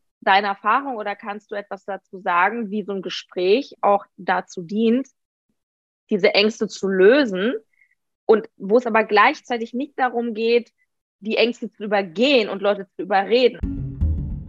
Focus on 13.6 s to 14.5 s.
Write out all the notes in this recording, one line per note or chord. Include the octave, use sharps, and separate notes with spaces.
C#4
C3
D#2
D3
C4